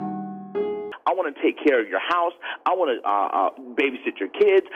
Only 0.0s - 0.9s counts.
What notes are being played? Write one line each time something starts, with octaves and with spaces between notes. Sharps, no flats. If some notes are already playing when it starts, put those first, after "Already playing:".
Already playing: G2 D#3 F#4
G#4